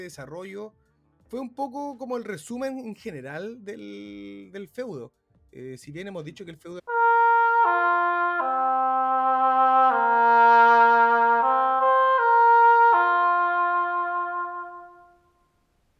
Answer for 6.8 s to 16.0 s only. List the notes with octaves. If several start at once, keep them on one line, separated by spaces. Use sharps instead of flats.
A#4
F4
C4
A#3
C4
C5
A#4
F4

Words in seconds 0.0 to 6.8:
desarrollo fue un poco como el resumen en general del, del feudo. Eh, si bien hemos dicho que el feudo